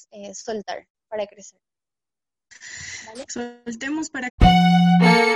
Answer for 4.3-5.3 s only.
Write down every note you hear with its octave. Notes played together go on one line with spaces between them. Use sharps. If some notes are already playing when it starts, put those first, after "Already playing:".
F3 F#5
A#3 A4 C#7